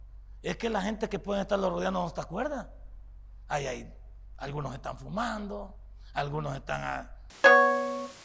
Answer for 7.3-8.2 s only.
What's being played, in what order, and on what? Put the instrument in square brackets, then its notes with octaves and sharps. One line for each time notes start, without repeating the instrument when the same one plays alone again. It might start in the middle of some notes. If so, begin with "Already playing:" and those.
[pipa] B3 C#5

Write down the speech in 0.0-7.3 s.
Es que la gente que puede estarlo rodeando no está acuerda. Ahí hay, algunos están fumando, algunos están ah,